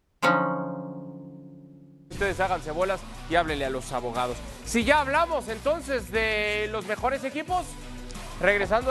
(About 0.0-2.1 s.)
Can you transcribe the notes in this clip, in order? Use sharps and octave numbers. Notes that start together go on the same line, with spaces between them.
D3 F3 F#3 C#4 D#4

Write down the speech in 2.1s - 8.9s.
ustedes háganse bolas y háblenle a los abogados. Si ya hablamos entonces de los mejores equipos, regresando